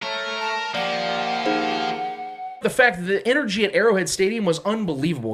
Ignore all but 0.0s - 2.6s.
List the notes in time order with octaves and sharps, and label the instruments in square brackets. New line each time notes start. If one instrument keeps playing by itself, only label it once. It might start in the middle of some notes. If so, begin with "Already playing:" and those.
[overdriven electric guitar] A3 [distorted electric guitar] A#4 [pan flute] C#5
[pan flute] A5
[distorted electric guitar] F3 [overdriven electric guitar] A#3 G4 [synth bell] D5 [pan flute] F#5
[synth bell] D#4 G#4 C5